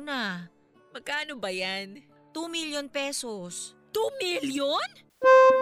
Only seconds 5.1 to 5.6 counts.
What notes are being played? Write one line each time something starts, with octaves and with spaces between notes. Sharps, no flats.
C5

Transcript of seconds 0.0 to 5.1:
na. Magkano ba yan? 2 million pesos. 2 million?